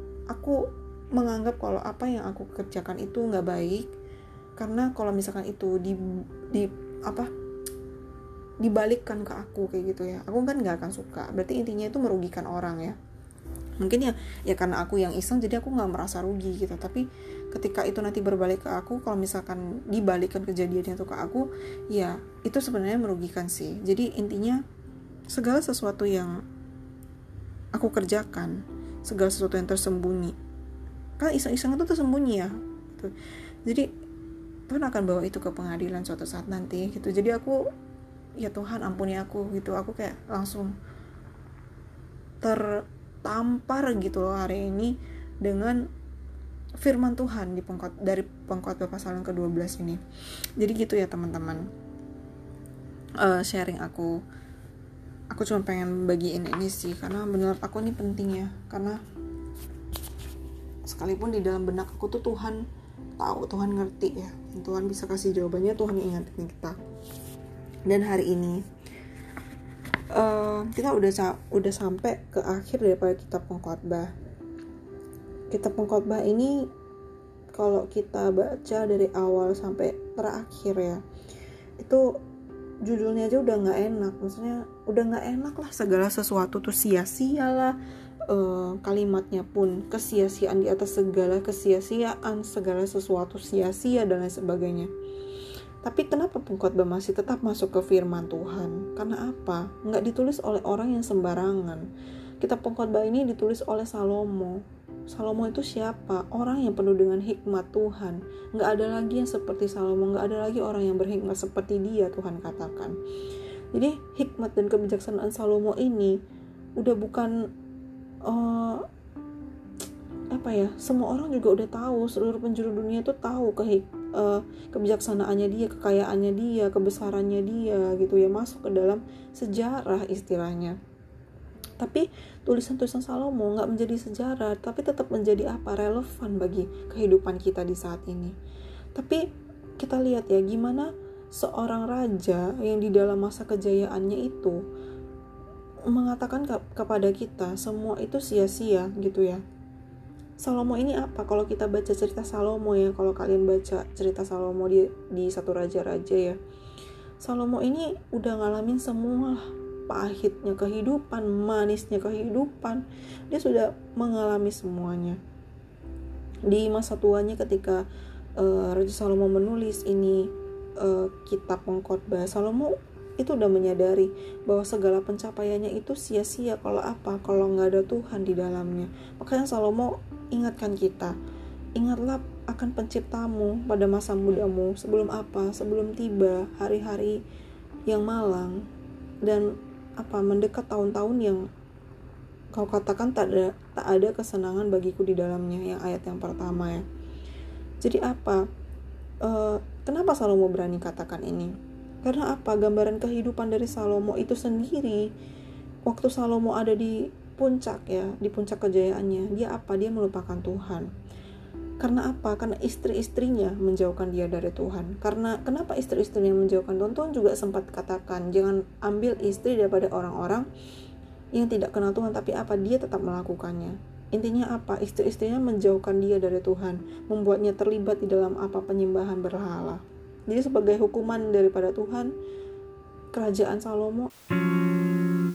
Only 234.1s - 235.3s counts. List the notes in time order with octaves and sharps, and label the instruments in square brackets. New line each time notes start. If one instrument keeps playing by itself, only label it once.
[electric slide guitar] F3 F#3 C#4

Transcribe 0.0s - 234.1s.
aku menganggap kalau apa yang aku kerjakan itu nggak baik karena kalau misalkan itu di di apa dibalikkan ke aku kayak gitu ya aku kan nggak akan suka. Berarti intinya itu merugikan orang ya. Mungkin ya ya karena aku yang iseng jadi aku nggak merasa rugi gitu. Tapi ketika itu nanti berbalik ke aku kalau misalkan dibalikkan kejadiannya itu ke aku ya itu sebenarnya merugikan sih. Jadi intinya segala sesuatu yang aku kerjakan segala sesuatu yang tersembunyi. Kan iseng-iseng itu tersembunyi ya gitu. jadi Tuhan akan bawa itu ke pengadilan suatu saat nanti gitu. Jadi aku ya Tuhan ampuni aku gitu. Aku kayak langsung tertampar gitu loh hari ini dengan firman Tuhan di pengkot dari pengkhotbah pasal yang ke-12 ini. Jadi gitu ya teman-teman. Uh, sharing aku. Aku cuma pengen bagiin ini sih karena menurut aku ini penting ya. Karena sekalipun di dalam benak aku tuh Tuhan tahu Tuhan ngerti ya Tuhan bisa kasih jawabannya Tuhan ingatin kita. Dan hari ini uh, kita udah udah sampai ke akhir daripada kitab pengkhotbah. Kitab pengkhotbah ini kalau kita baca dari awal sampai terakhir ya itu judulnya aja udah nggak enak. Maksudnya udah nggak enak lah segala sesuatu tuh sia-sia lah uh, kalimatnya pun kesia-siaan di atas segala kesia-siaan segala sesuatu sia-sia dan lain sebagainya tapi kenapa pengkhotbah masih tetap masuk ke firman Tuhan karena apa nggak ditulis oleh orang yang sembarangan kitab pengkhotbah ini ditulis oleh Salomo Salomo itu siapa? Orang yang penuh dengan hikmat Tuhan. Nggak ada lagi yang seperti Salomo, nggak ada lagi orang yang berhikmat seperti dia, Tuhan katakan. Jadi hikmat dan kebijaksanaan Salomo ini udah bukan uh, apa ya? Semua orang juga udah tahu, seluruh penjuru dunia itu tahu ke uh, kebijaksanaannya dia, kekayaannya dia, kebesarannya dia, gitu ya masuk ke dalam sejarah istilahnya tapi tulisan-tulisan Salomo nggak menjadi sejarah tapi tetap menjadi apa relevan bagi kehidupan kita di saat ini tapi kita lihat ya gimana seorang raja yang di dalam masa kejayaannya itu mengatakan ke kepada kita semua itu sia-sia gitu ya. Salomo ini apa? Kalau kita baca cerita Salomo ya kalau kalian baca cerita Salomo di di satu raja-raja ya Salomo ini udah ngalamin semua pahitnya kehidupan, manisnya kehidupan, dia sudah mengalami semuanya. Di masa tuanya ketika uh, Raja Salomo menulis ini uh, kitab pengkhotbah, Salomo itu udah menyadari bahwa segala pencapaiannya itu sia-sia kalau apa? Kalau nggak ada Tuhan di dalamnya. Makanya Salomo ingatkan kita ingatlah akan penciptamu pada masa mudamu sebelum apa? Sebelum tiba hari-hari yang malang dan apa? Mendekat tahun-tahun yang kau katakan tak ada tak ada kesenangan bagiku di dalamnya yang ayat yang pertama ya. Jadi apa? Uh, kenapa Salomo berani katakan ini karena apa? Gambaran kehidupan dari Salomo itu sendiri waktu Salomo ada di puncak ya di puncak kejayaannya dia apa? Dia melupakan Tuhan. Karena apa? Karena istri-istrinya menjauhkan dia dari Tuhan. Karena kenapa istri-istrinya menjauhkan Tuhan? Tuhan juga sempat katakan, jangan ambil istri daripada orang-orang yang tidak kenal Tuhan tapi apa? Dia tetap melakukannya. Intinya apa? Istri-istrinya menjauhkan dia dari Tuhan membuatnya terlibat di dalam apa penyembahan berhala jadi sebagai hukuman daripada Tuhan kerajaan Salomo